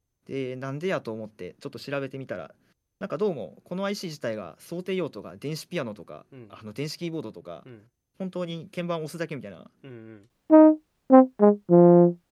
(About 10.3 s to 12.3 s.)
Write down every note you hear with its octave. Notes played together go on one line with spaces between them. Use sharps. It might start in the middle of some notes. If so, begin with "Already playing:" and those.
D#4
C4
G#3
F3